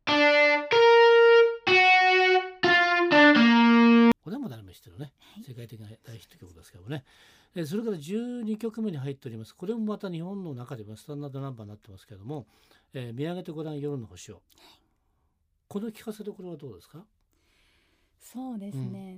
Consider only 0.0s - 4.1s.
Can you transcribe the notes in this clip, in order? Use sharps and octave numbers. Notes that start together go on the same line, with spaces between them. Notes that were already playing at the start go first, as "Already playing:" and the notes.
D4
A#4
F#4
F4
D4
A#3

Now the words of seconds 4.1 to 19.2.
これはも誰も知ってるね、はい、世界的な大ヒット曲ですけどもね。えそれから12曲目に入っております。これもまた日本の中でもスタンダードナンバーになってますけども、えー、見上げてごらん夜の星を。はい、この聞かせどころはどうですか？そうですね。